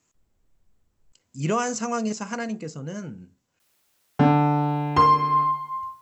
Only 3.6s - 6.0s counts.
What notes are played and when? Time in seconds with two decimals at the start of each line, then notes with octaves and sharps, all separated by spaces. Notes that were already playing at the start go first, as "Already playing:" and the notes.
4.19 D3
4.96 C6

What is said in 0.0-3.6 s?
이러한 상황에서 하나님께서는